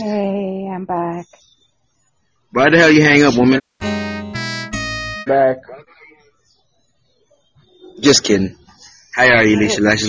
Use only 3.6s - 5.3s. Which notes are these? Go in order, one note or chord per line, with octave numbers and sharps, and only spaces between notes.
F#2 F#3 G#3 D#4 G4
B2 E4
G#1 A2 C#4 D#5 E5 C#6